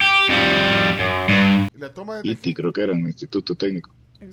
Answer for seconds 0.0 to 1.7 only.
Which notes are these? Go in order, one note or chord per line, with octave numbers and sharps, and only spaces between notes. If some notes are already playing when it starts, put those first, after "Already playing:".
G4
F2 G3
F#2
G2